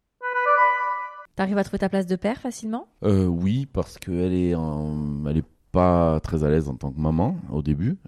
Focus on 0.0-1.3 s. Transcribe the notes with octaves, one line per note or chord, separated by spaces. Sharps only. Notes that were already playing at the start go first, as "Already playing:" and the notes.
B4
B4
D5
B5